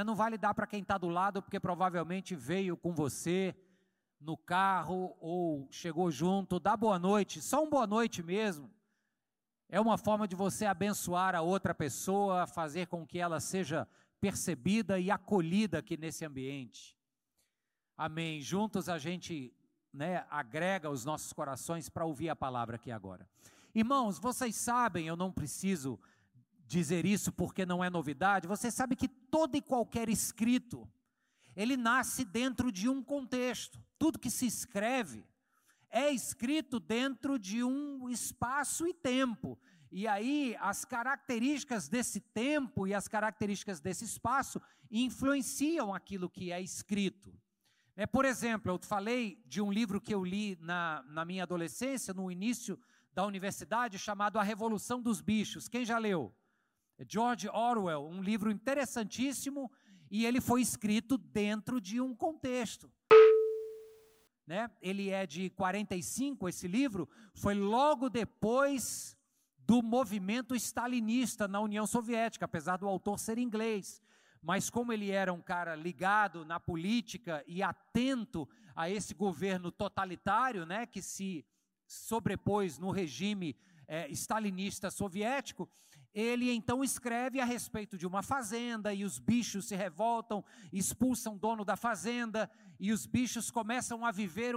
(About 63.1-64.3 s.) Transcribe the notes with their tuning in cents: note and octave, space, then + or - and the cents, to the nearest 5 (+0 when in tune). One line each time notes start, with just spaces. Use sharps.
A4 +0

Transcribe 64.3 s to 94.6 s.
Né? Ele é de 45, esse livro, foi logo depois do movimento stalinista na União Soviética, apesar do autor ser inglês. Mas como ele era um cara ligado na política e atento a esse governo totalitário, né, que se sobrepôs no regime é, stalinista soviético, ele então escreve a respeito de uma fazenda e os bichos se revoltam, expulsam o dono da fazenda e os bichos começam a viver